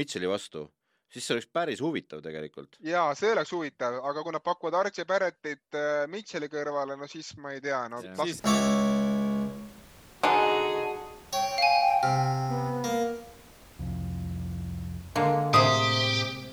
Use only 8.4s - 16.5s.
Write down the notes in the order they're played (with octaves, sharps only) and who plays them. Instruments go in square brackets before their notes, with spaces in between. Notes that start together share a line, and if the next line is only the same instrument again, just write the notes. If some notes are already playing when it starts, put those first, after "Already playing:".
[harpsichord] C#2 E4 C#5 D6
[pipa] D3 [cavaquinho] D#4 A4 [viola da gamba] F#4 G#4 [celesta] D#5 F#5 G#5
[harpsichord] C#5 [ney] G5
[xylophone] F5 G#5
[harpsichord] C3 [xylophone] F6
[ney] B3
[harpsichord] A#3
[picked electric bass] C2 F2
[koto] D3 G#3 A#3
[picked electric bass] A2 A3 C4 [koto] C3 G#4 C5 [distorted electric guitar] G4 [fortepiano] D#6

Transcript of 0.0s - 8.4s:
Mitchell'i vastu, siis see oleks päris huvitav tegelikult. ja see oleks huvitav, aga kui nad pakuvad Archie Barrettit äh, Mitchell'i kõrvale, no siis ma ei tea, no siis,